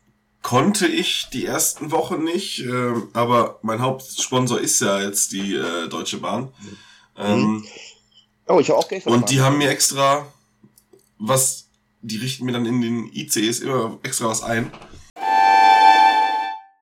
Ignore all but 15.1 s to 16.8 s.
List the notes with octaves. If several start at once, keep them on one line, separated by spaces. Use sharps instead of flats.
G5 A5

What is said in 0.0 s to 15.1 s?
Konnte ich die ersten Wochen nicht, äh, aber mein Hauptsponsor ist ja jetzt die äh, Deutsche Bahn. Ähm, Oh, ich habe auch Geld Und die haben mir extra was, die richten mir dann in den ICs immer extra was ein.